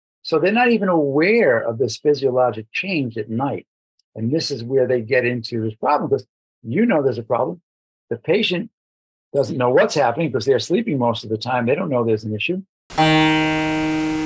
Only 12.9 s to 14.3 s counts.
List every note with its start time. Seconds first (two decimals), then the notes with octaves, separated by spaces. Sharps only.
12.98 D#3